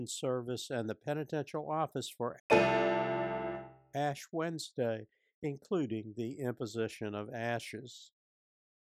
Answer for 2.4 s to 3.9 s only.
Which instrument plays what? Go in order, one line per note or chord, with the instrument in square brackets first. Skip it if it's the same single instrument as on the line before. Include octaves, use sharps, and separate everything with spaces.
[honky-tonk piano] C2 F3 A4 D5 D#7